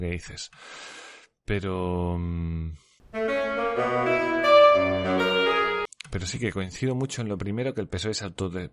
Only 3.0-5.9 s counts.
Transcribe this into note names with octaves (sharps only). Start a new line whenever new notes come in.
A3
C#4
A#3
B2
E4
D5
F#2
F#2
A#4
G#4